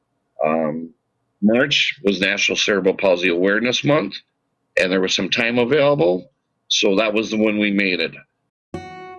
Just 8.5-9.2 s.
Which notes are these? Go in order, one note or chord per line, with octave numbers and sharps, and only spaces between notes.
F#4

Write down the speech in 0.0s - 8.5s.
Um, March was National Cerebral Palsy Awareness Month, and there was some time available, so that was the one we made it.